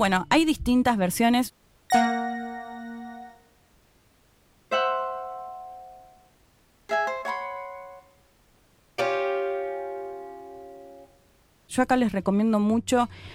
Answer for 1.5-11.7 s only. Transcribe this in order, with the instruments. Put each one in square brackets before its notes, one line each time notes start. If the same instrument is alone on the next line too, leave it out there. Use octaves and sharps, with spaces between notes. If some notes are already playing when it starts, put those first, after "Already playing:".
[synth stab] A#3 F#5 A#6
[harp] C5 E5 F#5
[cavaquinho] G#4 E5 G#5
C5
C#5 F#5 B5 C6
[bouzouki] C#4 F4 G4